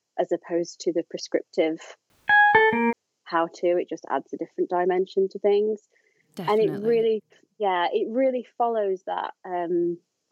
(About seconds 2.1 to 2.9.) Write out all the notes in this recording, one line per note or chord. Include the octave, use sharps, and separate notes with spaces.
G#5
A4
A#3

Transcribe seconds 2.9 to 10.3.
how to. It just adds a different dimension to things. Definitely. And it really, yeah, it really follows that, um,